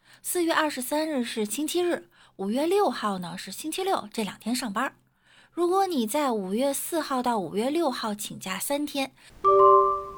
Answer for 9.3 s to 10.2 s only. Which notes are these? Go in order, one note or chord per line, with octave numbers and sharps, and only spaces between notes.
G4 D5 D6
C6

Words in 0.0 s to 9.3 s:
四月二十三日是星期日，五月六号呢是星期六，这两天上班。如果你在五月四号到五月六号请假三天，